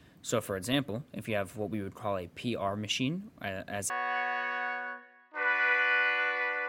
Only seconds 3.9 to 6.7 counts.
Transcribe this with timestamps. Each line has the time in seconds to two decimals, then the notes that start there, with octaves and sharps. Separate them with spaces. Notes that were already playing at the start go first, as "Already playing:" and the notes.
Already playing: B3 F#4 C#5 F#5
5.33 D4 F#4 B4